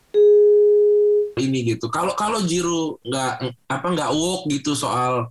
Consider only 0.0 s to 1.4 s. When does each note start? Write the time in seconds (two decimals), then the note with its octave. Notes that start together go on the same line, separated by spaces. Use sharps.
0.14 G#4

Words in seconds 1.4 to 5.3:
ini gitu. Kalau kalau Jiru nggak apa nggak woke gitu soal